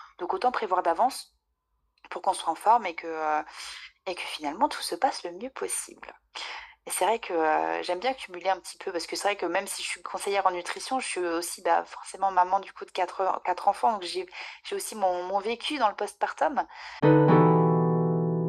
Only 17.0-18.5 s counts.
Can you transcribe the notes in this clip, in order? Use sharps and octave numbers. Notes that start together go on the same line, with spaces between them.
D3 D#4 A4 B4
B2 E3 D#4 F#4 G4 A4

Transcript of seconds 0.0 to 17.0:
Donc autant prévoir d'avance pour qu'on se renforme et que, euh, et que finalement tout se passe le mieux possible. Et c'est vrai que euh, j'aime bien cumuler un petit peu parce que c'est vrai que même si je suis conseillère en nutrition, je suis aussi bah, forcément maman du coup de quatre, quatre enfants. Donc j'ai aussi mon, mon, vécu dans le postpartum.